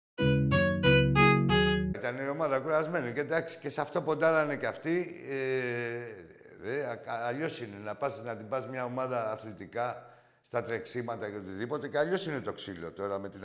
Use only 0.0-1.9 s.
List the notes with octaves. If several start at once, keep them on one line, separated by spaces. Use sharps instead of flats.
D#2 C#3 G#3 C#4 E4 B4
F#2 D#3 F#3 A#3 D#4 C#5
C#2 C#3 F#3 B3 E4 B4
C#3 F#3 A#3 E4 G#4
D#2 D#3 F#3 G#4